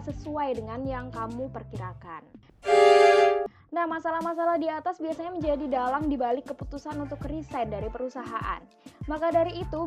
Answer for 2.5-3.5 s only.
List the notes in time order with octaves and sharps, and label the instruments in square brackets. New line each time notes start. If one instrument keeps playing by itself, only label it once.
[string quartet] G4 G#4 D5 F5